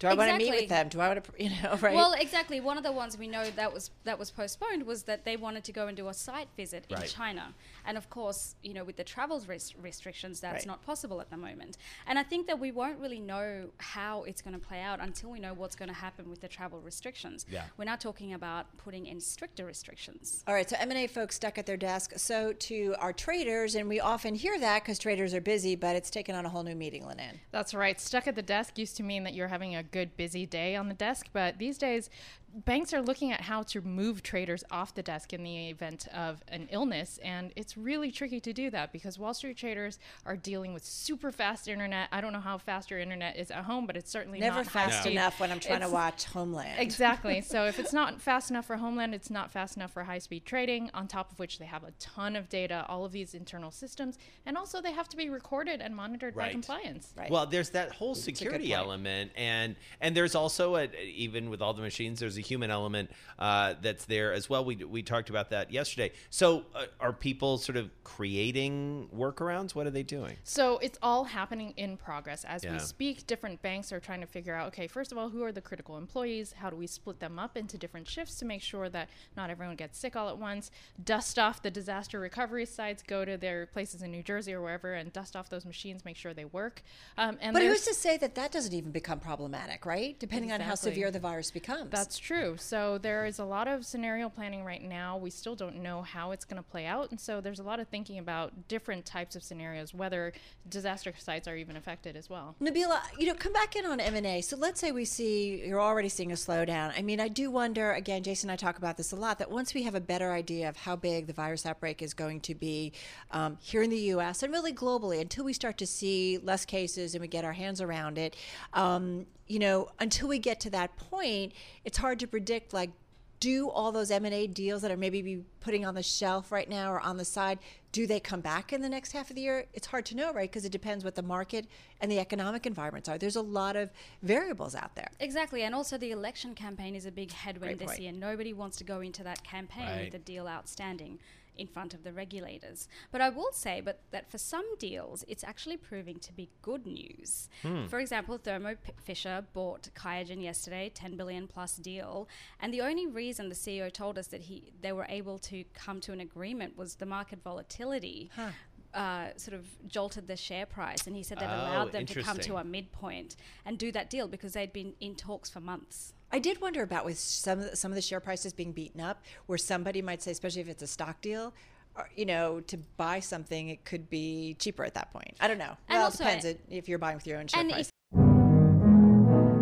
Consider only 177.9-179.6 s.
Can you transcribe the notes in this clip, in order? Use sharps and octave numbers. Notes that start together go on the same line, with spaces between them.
G#1 E2 C#3 G3 B3
G2 D#3
E2 A#2 G#3
D#3 F#3 A3 B3